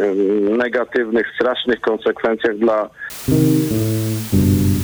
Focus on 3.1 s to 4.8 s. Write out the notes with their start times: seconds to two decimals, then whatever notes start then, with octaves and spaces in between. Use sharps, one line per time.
3.28 C3 D#3
3.71 A2
4.32 F#1 G2 B2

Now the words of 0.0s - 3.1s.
negatywnych, strasznych konsekwencjach dla